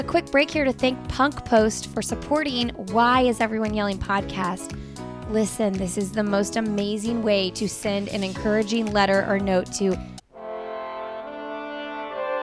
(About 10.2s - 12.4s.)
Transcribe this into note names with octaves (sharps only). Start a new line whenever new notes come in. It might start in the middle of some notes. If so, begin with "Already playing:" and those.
F2 C3 A3
C3 A3 D4
G3 D4 G4 C5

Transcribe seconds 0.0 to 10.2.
quick break here to thank Punk Post for supporting Why Is Everyone Yelling podcast. Listen, this is the most amazing way to send an encouraging letter or note to